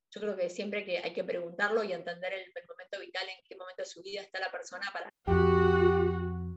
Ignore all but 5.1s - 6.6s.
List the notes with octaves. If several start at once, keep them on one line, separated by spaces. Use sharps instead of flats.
F2 F#4 G4